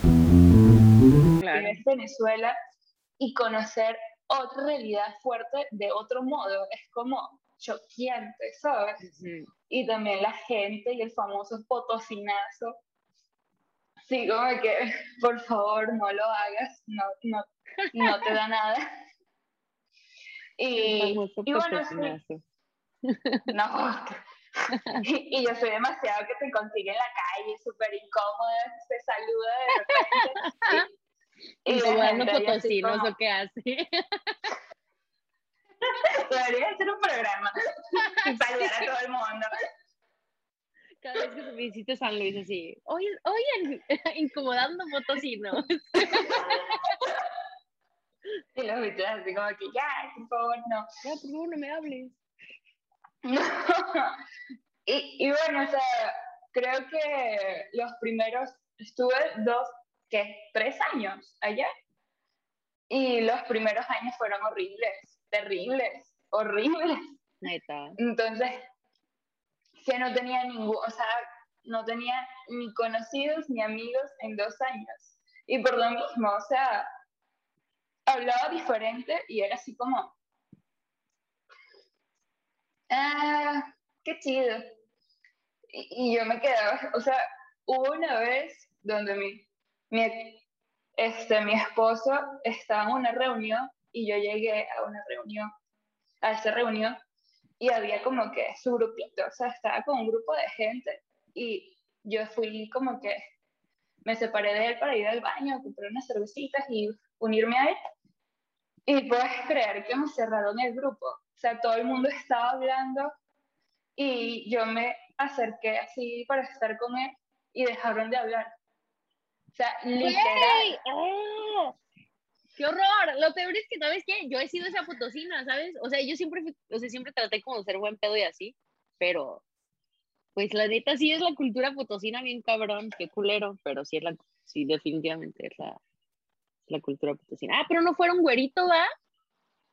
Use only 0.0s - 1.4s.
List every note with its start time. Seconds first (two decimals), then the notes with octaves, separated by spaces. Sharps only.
0.04 E2
0.28 F2
0.51 A2
0.65 A#2
0.75 A2
0.99 C3
1.11 D3
1.23 E3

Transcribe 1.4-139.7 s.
que es Venezuela, y conocer otra realidad fuerte de otro modo, es como choqueante, ¿sabes? y también la gente y el famoso potosinazo. Sí, como que, por favor, no lo hagas, no, no, no te da nada. Y, y bueno, sí. No, y, yo soy demasiado que te consigue en la calle, súper incómoda, se saluda de repente. Incomodando potosinos o qué hace. Debería ser un programa. Saludar a todo el mundo. Cada vez que se visite San Luis, así. Hoy, hoy incomodando potosinos. Y los viste así como que, ya, por favor, no. Ya, por favor, no me hables. y, y bueno, o sea, creo que los primeros, estuve dos, ¿qué? Tres años allá. Y los primeros años fueron horribles, terribles, horribles. Neta. Entonces, que no tenía ningún, o sea, no tenía ni conocidos ni amigos en dos años. Y por lo mismo, o sea, hablaba diferente y era así como, ah, qué chido. Y, yo me quedaba, o sea, hubo una vez donde mi, mi, este, mi esposo estaba en una reunión y yo llegué a una reunión, a esa reunión, y había como que su grupito, o sea, estaba con un grupo de gente y yo fui como que me separé de él para ir al baño, comprar unas cervecitas y unirme a él. Y puedes creer que me cerraron el grupo. O sea, todo el mundo estaba hablando y yo me acerqué así para estar con él y dejaron de hablar. O sea, literal. ¡Oh! ¡Qué horror! Lo peor es que, ¿sabes qué? Yo he sido esa fotocina, ¿sabes? O sea, yo siempre, o sea, siempre traté como de ser buen pedo y así, pero pues la neta sí es la cultura fotocina bien cabrón, qué culero, pero sí es la, sí definitivamente es la, la cultura potosina. Ah, pero no fueron güerito, ¿va?